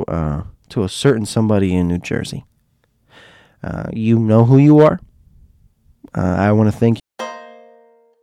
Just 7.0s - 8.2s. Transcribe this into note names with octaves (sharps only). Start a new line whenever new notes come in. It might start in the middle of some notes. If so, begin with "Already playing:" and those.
A#3 C5 D#5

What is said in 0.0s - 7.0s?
uh, to a certain somebody in New Jersey. Uh, you know who you are. Uh, I want to thank